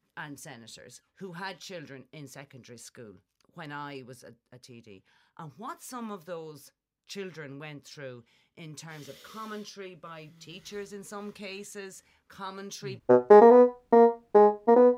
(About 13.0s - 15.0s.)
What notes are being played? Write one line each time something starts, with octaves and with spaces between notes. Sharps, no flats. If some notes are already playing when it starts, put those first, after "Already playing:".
B2
G#3
A#3
B3
A#3
G#3
A#3
B3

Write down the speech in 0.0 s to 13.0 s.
and senators who had children in secondary school when I was a, a TD, and what some of those children went through in terms of commentary by teachers in some cases, commentary hmm.